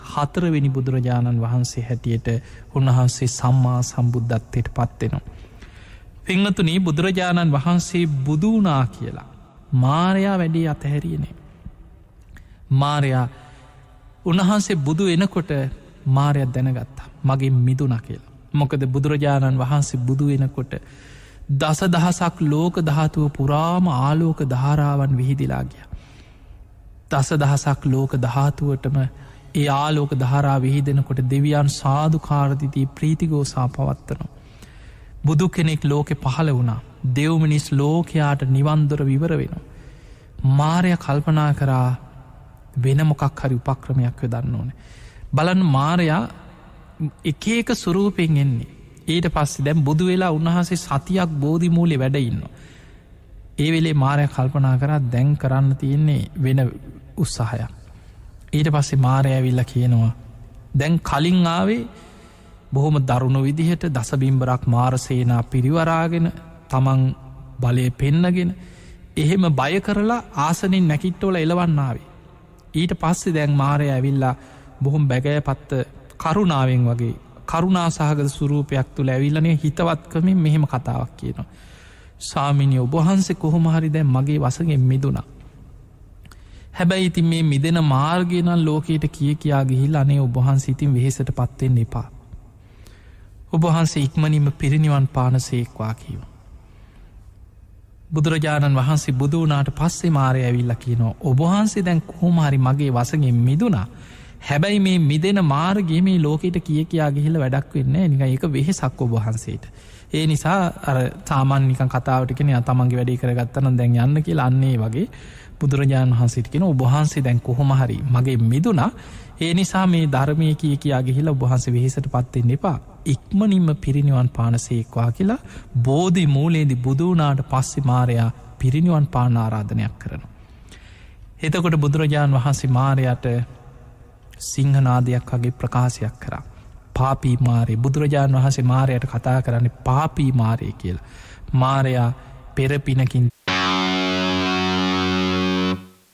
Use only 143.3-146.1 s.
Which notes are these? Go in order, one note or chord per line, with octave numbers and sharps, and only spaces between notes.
F#2